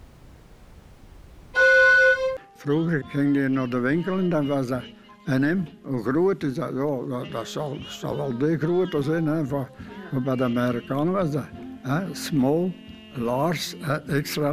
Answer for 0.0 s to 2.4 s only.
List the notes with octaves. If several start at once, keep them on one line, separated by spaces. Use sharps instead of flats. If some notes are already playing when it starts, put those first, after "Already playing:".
C5 F#6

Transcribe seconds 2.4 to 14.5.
Vroeger ging je naar de winkel en dan was dat een hem. Hoe groot dat? Ja, dat, dat zal, dat zal wel de grootte zijn. Hè, voor bij de Amerikanen was dat. Hè, small, large, extra